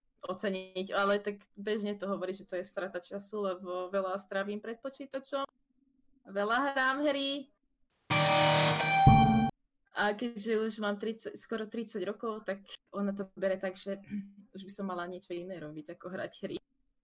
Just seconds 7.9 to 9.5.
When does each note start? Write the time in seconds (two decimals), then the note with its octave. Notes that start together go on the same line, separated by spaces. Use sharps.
8.11 D#3 D5
8.81 G5
9.06 C#3 A3 A#3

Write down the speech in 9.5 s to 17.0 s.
a keďže už mám 30, skoro 30 rokov, tak ona to bere tak, že už by som mala niečo iné robiť, ako hrať hry.